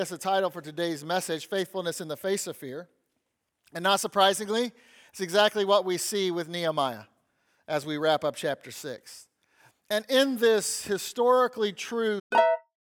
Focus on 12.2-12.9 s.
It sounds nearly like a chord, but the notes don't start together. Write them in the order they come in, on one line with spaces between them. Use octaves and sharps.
B4 A#5 E5